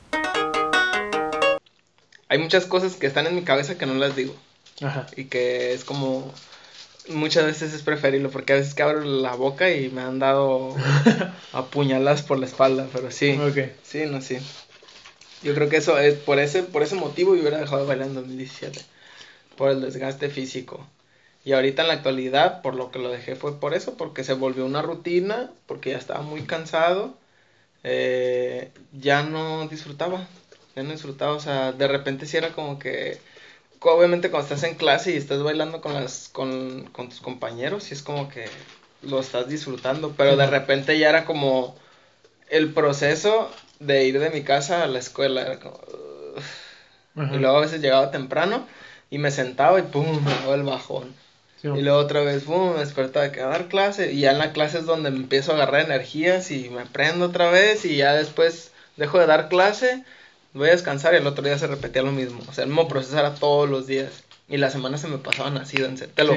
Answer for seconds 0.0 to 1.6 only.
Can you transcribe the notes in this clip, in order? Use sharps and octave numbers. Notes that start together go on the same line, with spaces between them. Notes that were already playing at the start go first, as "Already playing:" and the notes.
D#4
F#4
D#3 G#4
D#3 G#4
B3 F#4
G#3
D#3
D#3
C#5